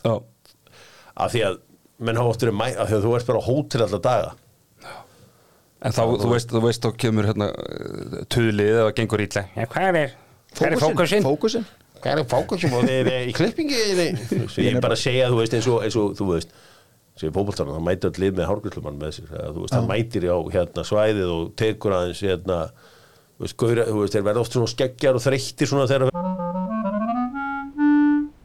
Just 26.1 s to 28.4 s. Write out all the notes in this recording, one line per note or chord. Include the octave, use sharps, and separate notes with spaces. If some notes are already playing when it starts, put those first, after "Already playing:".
F3
F#3
F3
F#3
A3
G3
G#3
A3
A#3
B3
C#4
D4